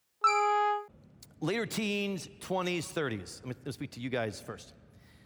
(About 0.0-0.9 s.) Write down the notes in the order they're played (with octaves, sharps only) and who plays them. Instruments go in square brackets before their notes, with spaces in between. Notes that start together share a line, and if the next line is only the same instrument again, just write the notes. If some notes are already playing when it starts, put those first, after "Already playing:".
[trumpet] G#4 [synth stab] E6 D7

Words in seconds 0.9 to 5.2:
later teens, 20s, 30s. Let me, speak to you guys first.